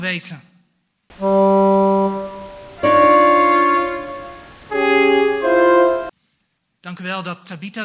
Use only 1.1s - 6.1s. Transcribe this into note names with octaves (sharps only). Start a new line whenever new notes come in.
G3
D4 D#4 F4 C#5 D5
C#4 G4 G#4
E4 F4 C5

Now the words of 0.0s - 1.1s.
weten.